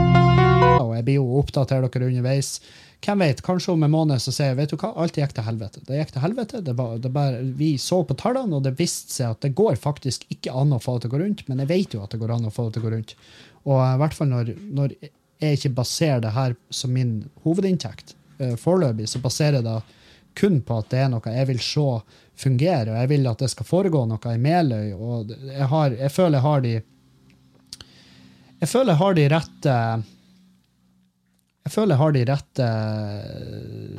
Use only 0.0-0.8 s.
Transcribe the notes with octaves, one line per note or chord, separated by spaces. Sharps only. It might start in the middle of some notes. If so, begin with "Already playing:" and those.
Already playing: C#2 C3 F3 F4 F5
F4 F5
F#4 F#5
B4 B5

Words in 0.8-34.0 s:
Og jeg blir jo oppdatert dere underveis. Hvem vet, kanskje om en måned så sier jeg vet du hva, alt gikk til helvete. Det gikk til helvete. Det var, det bare, vi så på tallene, og det viste seg at det går faktisk ikke an å få det til å gå rundt, men jeg vet jo at det går an å få det til å gå rundt. Og eh, i hvert fall når, når jeg ikke baserer det her som min hovedinntekt, foreløpig, så baserer jeg det kun på at det er noe jeg vil se fungere, og jeg vil at det skal foregå noe i Meløy. og Jeg, har, jeg føler jeg har de Jeg føler jeg har de rette Jeg føler jeg har de rette